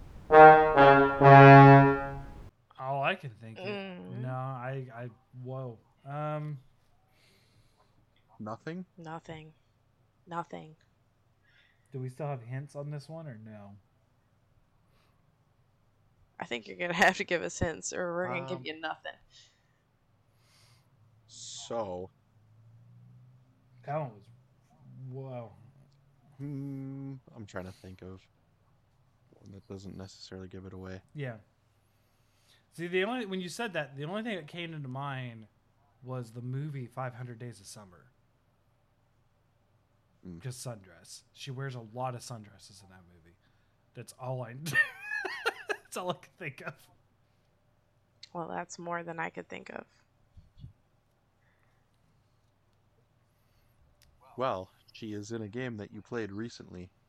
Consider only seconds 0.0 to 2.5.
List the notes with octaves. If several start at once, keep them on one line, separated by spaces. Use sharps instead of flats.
D#3
C#3
C#3